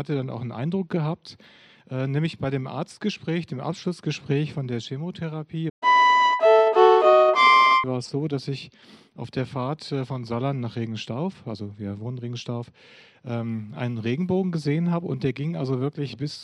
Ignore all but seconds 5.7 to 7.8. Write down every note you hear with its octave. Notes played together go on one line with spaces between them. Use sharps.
B5
A4 E5
F#4 A4
F#4 D#5
C6 D6